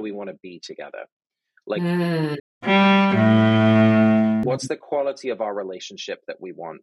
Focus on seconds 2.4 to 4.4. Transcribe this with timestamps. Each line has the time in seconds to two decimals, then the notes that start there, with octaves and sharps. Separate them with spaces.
2.65 G3
3.16 A2